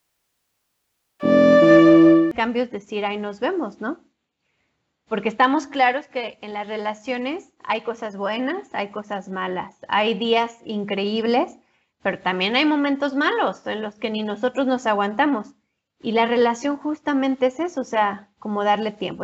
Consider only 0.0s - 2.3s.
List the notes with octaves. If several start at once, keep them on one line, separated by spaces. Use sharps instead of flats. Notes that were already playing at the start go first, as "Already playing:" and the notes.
F1 D5
E3